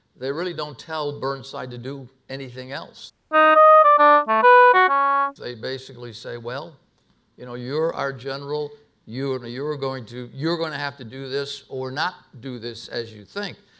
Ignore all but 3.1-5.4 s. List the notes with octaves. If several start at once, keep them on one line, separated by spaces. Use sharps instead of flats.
D#4
D#5
D5
D4
A3
B4
F#4
C#4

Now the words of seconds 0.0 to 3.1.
they really don't tell Burnside to do anything else.